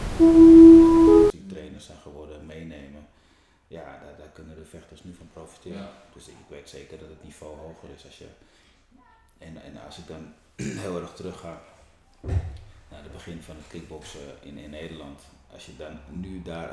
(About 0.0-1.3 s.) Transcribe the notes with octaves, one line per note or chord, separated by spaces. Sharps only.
E4
E4
G#4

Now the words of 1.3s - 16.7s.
die Mm. trainers zijn geworden meenemen, ja, daar, daar kunnen de vechters nu van profiteren. Ja. Dus ik weet zeker dat het niveau hoger is als je. En, en als ik dan heel erg terug ga naar het begin van het kickboksen in, in Nederland, als je dan nu daar